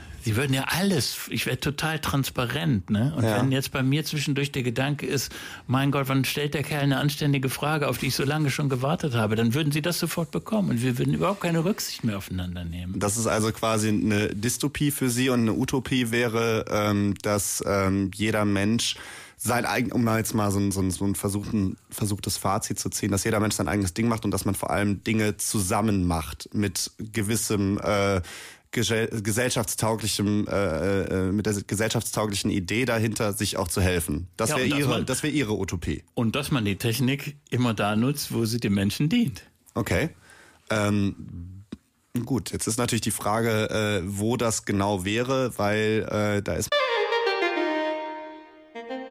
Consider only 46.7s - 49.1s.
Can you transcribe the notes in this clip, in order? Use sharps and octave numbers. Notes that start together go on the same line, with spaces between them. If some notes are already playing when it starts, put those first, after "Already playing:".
D5
C5
A#4
G#4
A#4
G4
F4
D#4
A#3
C4